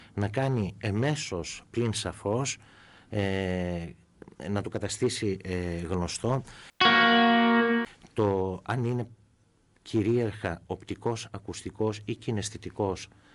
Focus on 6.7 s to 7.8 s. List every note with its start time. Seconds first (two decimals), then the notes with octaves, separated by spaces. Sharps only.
6.81 A#3 F#4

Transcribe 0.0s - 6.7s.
να κάνει εμέσως πλην σαφώς ε, να του καταστήσει ε, γνωστό